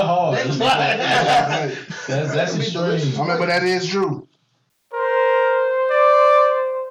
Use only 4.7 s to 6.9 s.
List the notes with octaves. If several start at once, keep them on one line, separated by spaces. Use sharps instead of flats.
A#4 C5
D5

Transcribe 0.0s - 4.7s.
Harsh. That- that's that's That extreme. I mean, but that is true.